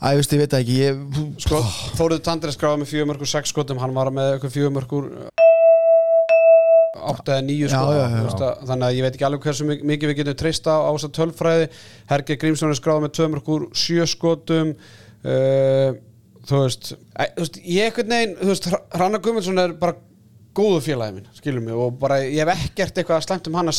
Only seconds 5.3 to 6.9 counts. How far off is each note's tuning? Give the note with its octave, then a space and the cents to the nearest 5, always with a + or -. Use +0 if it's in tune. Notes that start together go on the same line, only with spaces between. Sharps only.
E5 +0
E5 -5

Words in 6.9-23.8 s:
8 eða 9 Já, sko. Já, já, þú veist að- Þannig að ég veit ekki alveg hversu mik- mikið við getum treysta á þess að tölfræði. Herge Grímsson skráði með 2 mörgur 7 skotum. Uh, Þú veist, Ég ekkert veist, Hrannar Guðmundsson er bara góðu félagi minn, skilum mig og bara ég hef ekkert eitthvað slæmt um hann að